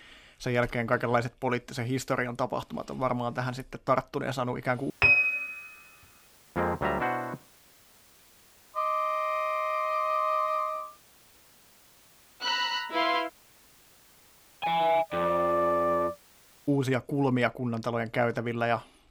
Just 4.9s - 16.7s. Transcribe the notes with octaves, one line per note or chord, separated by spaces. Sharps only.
D#7
F2 F3 G#3 A#3 C4
D2 F#3 G3 F4 E5 A#5
B2 D4 E4 F#4 C5 F#5
D#5 C6 D6
A#5 B5 E6 F#6
E4 B4 F5 C6
E5 G#5
F2 D5